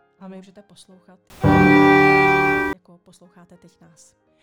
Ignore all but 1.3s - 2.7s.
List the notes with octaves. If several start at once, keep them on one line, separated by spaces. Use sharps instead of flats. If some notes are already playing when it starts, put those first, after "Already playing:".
D2 F#3 D4 G4